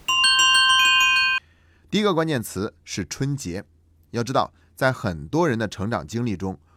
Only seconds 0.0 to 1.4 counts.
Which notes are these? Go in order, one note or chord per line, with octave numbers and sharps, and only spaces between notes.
C6 F7
G6 G7
C6 F7
G6 G7
C6 G7
D#7
G6 F7
C6 D#7
G6